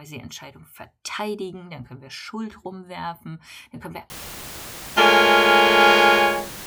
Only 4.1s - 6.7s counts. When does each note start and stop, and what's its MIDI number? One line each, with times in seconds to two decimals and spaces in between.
4.97 6.45 56
4.97 6.45 57
4.97 6.45 65
4.97 6.45 70
4.97 6.45 73
4.97 6.45 80